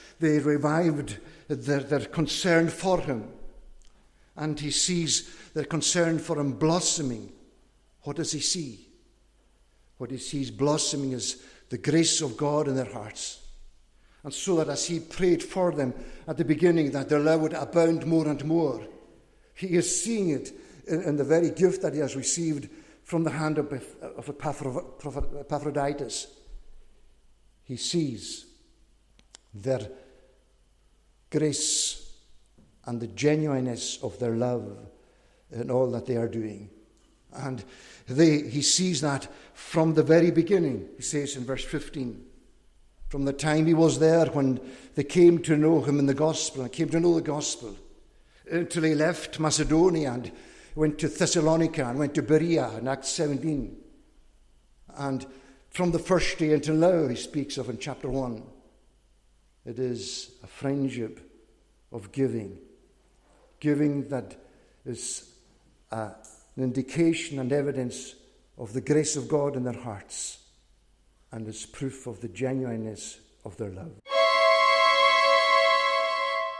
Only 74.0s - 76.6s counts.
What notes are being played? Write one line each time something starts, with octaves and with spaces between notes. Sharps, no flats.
C#5 E5 C6 C#6